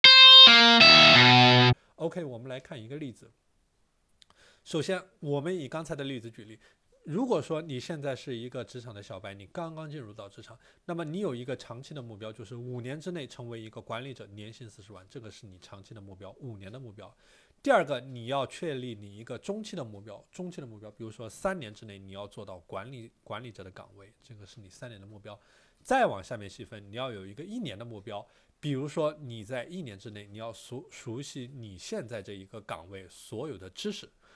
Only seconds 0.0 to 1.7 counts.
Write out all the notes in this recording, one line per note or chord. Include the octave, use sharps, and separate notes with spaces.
C5
A#3
D#2 E5
B2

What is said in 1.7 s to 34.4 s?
OK，我们来看一个例子。首先，我们以刚才的例子举例。如果说你现在是一个职场的小白，你刚刚进入到职场，那么你有一个长期的目标，就是五年之内成为一个管理者，年薪四十万，这个是你长期的目标，五年的目标。第二个，你要确立你一个中期的目标，中期的目标，比如说三年之内你要做到管理管理者的岗位，这个是你三年的目标。再往下面细分，你要有一个一年的目标，比如说你在一年之内你要熟熟悉你现在这一个岗位所有的知识。